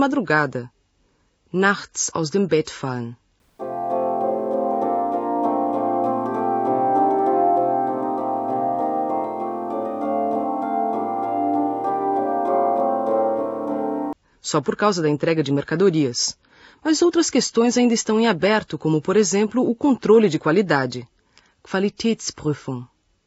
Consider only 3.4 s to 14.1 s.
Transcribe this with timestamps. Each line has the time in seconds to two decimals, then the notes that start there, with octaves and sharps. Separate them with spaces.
3.59 C3 F3 A3 G4
3.90 C3 F3 A3
4.21 A2 F3 C4
4.51 A2 F3 C4
4.71 A#4
4.81 A#2 F3 A#3 D4 A4
5.12 A#2 F3 A#3 D4 A#4
5.43 A#2 F3 A3 C4
5.73 A#2 F3 A3 C4
6.04 A#2 A3 C4
6.26 G4
6.34 A#2 A3 C4 A4
6.65 C3 D#3 G3 D4
6.95 C3 D#3 G3 D4 A4
7.10 A4
7.18 G4
7.26 C3 F3 C4 F4
7.56 C3 F3 C4
7.87 A#2 A3 C4 D#4
8.02 D#4
8.17 A#2 A3 C4 G4
8.48 C3 D#3 A#3
8.78 C3 D#3 A#3 A#4
9.09 A#2 A3 C4 C5
9.24 G5
9.40 A#2 A3 C4
9.70 A2 A3 D4 D5
9.85 D#5
10.01 A2 A3 D4 F5
10.31 D#3 A3 C4
10.62 D#3 A3 C4 F5
10.93 A#2 G3 D4
11.23 A#2 G3 D4 F5
11.53 D#3 G3 D4
11.84 D#3 G3 D4 G4
12.15 A2 G3 A#3
12.45 A2 G3 A#3 F4
12.76 A2 A3 C4
13.06 A2 A3 C4 A#4
13.37 D3 A3 C4
13.67 D3 A3 C4 A#4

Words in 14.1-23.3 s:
Só por causa da entrega de mercadorias. Mas outras questões ainda estão em aberto, como, por exemplo, o controle de qualidade. Qualitätsprüfung.